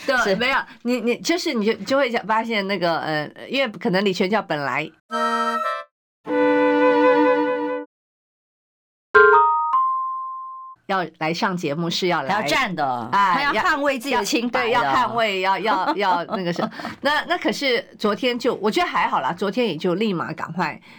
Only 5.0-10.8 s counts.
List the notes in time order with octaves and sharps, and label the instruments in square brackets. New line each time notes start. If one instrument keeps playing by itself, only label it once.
[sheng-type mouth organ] A#3 G6 [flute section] D#5 E6
[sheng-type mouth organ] C5 D5 E5
[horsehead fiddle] D4 B4
[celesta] G#4 A4 C6 F6 G6
A#5 D#6
C6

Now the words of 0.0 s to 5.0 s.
对，没有你你就是你就就会想发现那个呃，因为可能李全教本来。